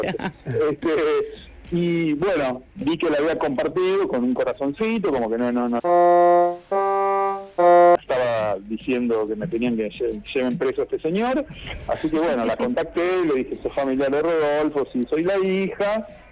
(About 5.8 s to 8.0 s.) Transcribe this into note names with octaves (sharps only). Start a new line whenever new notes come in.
F3
G3
F3